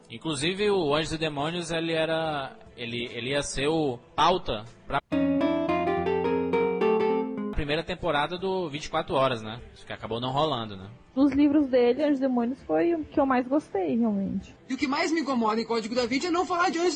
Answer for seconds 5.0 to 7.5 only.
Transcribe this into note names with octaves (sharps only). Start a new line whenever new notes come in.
F2 C#4 D#4
F2 D4 E4
F2 D#4 F4
F4 G4
F2
G4 A4
C4 G#4 A#4
F#3 G#4 A#4
A3 G4 A4
G4 A4
C4
G#3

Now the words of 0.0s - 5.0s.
Inclusive o Anjos e Demônios ele era ele, ele ia ser o pauta para a